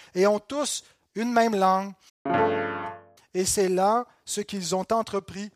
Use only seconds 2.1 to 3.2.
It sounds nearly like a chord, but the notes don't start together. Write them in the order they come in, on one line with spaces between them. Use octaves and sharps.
C#3 F3 G2 A3